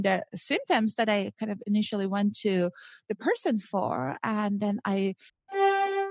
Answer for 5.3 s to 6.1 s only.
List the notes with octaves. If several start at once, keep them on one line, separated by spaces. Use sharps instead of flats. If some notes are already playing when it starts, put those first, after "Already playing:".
G4